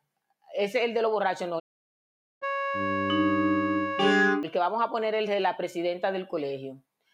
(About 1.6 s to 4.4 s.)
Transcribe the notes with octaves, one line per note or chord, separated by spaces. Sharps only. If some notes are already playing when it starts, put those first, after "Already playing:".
C#5
G2
D#4
G3 G#3 D4 G4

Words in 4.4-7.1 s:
El que vamos a poner el de la presidenta del colegio,